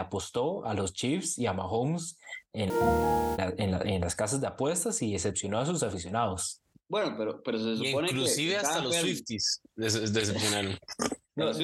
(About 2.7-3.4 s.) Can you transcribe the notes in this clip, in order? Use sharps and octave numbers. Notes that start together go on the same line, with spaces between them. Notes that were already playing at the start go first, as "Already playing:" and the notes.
Already playing: F3 D#4 A#4
D#2 F5
D#3 G#5